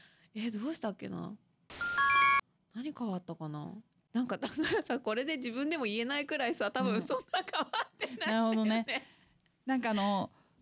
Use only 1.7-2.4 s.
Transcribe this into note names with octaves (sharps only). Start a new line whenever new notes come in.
F6
C#6 G#6
D7
C#6
C#7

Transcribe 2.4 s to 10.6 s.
何変わったかな？なんかだからさこれで自分でも言えないくらいさ多うん。分そんな変わってないなるほど。ね。なんかあの